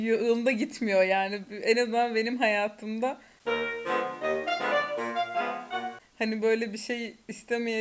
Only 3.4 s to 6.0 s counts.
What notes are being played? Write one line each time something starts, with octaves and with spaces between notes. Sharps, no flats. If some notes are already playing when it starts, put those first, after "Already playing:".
D#2 A#4
D3 F3 G#3 B3
D#2 D#5
F5
D3 F3 G#3 B3 B4
D5
A#2 A#4
F5
F3 G#3 B3 F5
A#2 F#5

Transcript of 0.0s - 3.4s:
yolunda gitmiyor yani en azından benim hayatımda